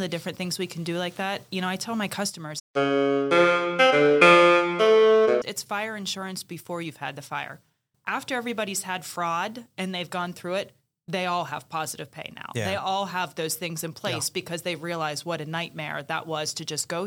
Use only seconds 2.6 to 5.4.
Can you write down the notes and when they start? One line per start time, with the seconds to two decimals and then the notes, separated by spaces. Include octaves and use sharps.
2.76 C#3
3.31 F3
3.79 C4
3.92 D3
4.22 F3
4.79 A3
5.27 B2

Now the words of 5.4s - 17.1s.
it's fire insurance before you've had the fire. After everybody's had fraud and they've gone through it, they all have positive pay now. Yeah. They all have those things in place Yeah. because they realize what a nightmare that was to just go